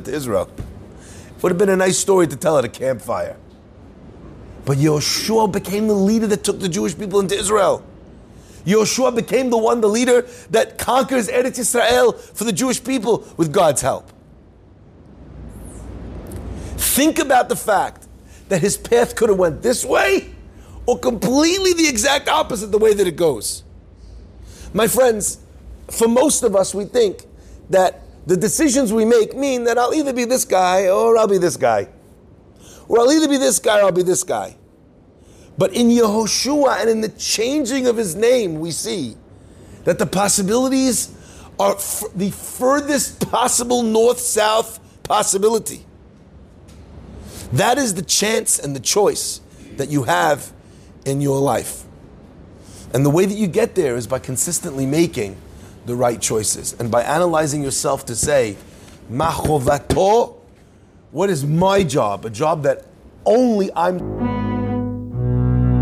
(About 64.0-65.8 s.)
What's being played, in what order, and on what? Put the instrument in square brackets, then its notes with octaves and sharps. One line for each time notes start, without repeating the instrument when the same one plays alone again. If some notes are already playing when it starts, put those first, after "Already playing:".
Already playing: [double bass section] G#1 G#2
B3
B1 B2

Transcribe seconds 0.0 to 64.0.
into Israel. It would have been a nice story to tell at a campfire. But Yoshua became the leader that took the Jewish people into Israel. Yoshua became the one, the leader that conquers Eretz Israel for the Jewish people with God's help. Think about the fact that his path could have went this way or completely the exact opposite the way that it goes. My friends, for most of us, we think that the decisions we make mean that I'll either be this guy or I'll be this guy. Or I'll either be this guy or I'll be this guy. But in Yehoshua and in the changing of his name, we see that the possibilities are f- the furthest possible north south possibility. That is the chance and the choice that you have in your life. And the way that you get there is by consistently making the right choices and by analyzing yourself to say, Machovato, what is my job? A job that only I'm